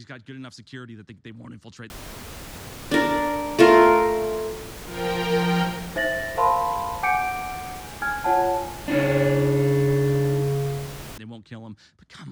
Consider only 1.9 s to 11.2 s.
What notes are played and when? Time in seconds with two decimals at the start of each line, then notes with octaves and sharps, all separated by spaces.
2.91 D4 A#4
3.59 A3 F4 A#4
4.84 F3 A#4 G5
5.96 D#4 C5 E5 A6 A#6 F#7
6.37 A#4 C5 F5 A5 B5 C6
7.03 F#5 G#5 D6 G6 C#7 D7
8.02 G#5 F6 G#6
8.24 F4 C#5 F#5 G#5 A5
8.88 C#3 D4 D#4 C#5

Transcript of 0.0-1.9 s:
got good enough security that they, they won't infiltrate,